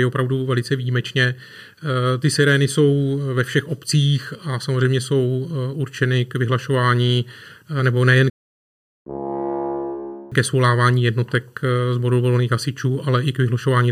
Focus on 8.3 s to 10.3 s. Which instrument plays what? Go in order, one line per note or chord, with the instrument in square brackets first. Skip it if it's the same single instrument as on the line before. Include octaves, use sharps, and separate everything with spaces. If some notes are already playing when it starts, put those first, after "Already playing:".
[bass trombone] C#2